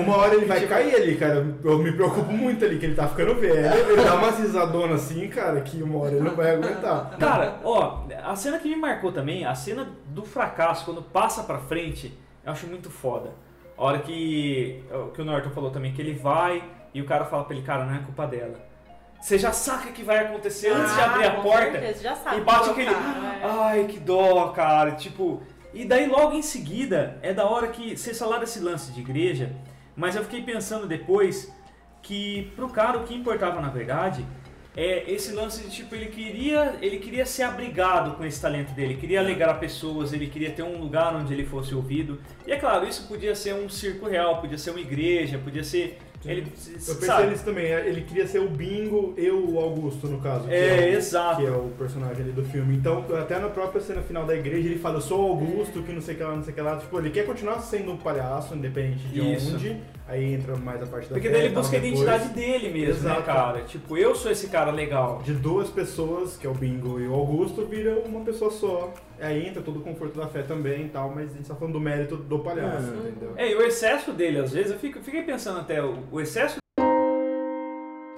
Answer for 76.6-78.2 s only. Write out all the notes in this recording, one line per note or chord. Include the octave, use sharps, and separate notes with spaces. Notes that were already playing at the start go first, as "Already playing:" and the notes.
C4 D#4 A#5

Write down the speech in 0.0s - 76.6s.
Uma hora ele vai cair ali, cara. Eu me preocupo muito ali, que ele tá ficando velho. Ele dá umas risadonas assim, cara, que uma hora ele não vai aguentar. Cara, ó, a cena que me marcou também, a cena do fracasso, quando passa pra frente, eu acho muito foda. A hora que, que o Norton falou também, que ele vai e o cara fala pra ele, cara, não é culpa dela. Você já saca que vai acontecer antes de Ah, abrir a porta. certeza, já sabe E bate aquele. é o cara, é. Ai, que dó, cara. Tipo. E daí logo em seguida é da hora que. Vocês falaram desse lance de igreja, mas eu fiquei pensando depois que pro cara o que importava na verdade é esse lance de tipo, ele queria, ele queria ser abrigado com esse talento dele, queria alegrar pessoas, ele queria ter um lugar onde ele fosse ouvido. E é claro, isso podia ser um circo real, podia ser uma igreja, podia ser. Ele, Eu pensei nisso também, ele queria ser o Bingo e o Augusto, no caso. que É, o- exato. Que é o personagem ali do filme. Então, até na própria cena final da igreja, ele fala, eu sou o Augusto, que não sei o que lá, não sei o que lá. Tipo, ele quer continuar sendo um palhaço, independente de Isso. onde. Aí entra mais a parte da Porque daí ele busca a depois. identidade dele mesmo, né, Exato. cara? Tipo, eu sou esse cara legal. De duas pessoas, que é o Bingo e o Augusto, vira uma pessoa só. Aí entra todo o conforto da fé também e tal, mas a gente tá falando do mérito do palhaço, Uhum. entendeu? É, e o excesso dele, às vezes, eu fico, fiquei pensando até, o, o excesso